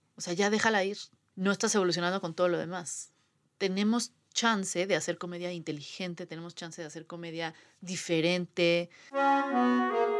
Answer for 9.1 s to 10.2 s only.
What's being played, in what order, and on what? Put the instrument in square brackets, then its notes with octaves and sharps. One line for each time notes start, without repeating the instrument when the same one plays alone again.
[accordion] C#4 [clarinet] F4
[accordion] B3 [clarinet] F#4
[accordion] A#3 [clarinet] G#4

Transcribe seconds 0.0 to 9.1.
O sea, ya déjala ir. No estás evolucionando con todo lo demás. Tenemos chance de hacer comedia inteligente, tenemos chance de hacer comedia diferente,